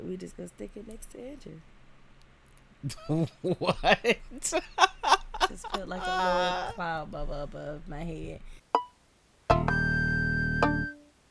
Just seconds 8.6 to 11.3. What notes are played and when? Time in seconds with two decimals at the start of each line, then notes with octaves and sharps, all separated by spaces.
8.75 B5
9.50 D#1 F4 E5
9.68 G3 G6
10.62 D4 D5